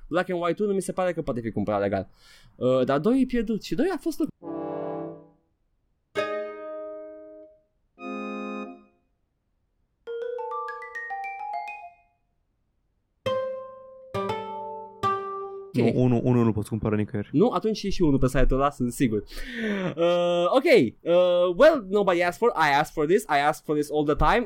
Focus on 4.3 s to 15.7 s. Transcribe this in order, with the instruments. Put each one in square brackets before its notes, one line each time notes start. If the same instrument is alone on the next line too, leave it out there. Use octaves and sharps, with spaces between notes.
[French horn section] G2 D3 E3
[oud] D#4 G#4 D#5
[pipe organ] G#3 C4 F4 D#6
[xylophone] A#4
B4
A5
D6
G#6
B6
A#6
G5
D7
G#5
F5
D#7
[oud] C5
G3
A4
G4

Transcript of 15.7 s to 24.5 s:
Nu, unul, unul nu poți cumpăra nicăieri. Nu? Atunci e și unul pe site-ul ăla, sunt sigur. Uh, ok, uh, well, nobody asked for, I asked for this, I asked for this all the time,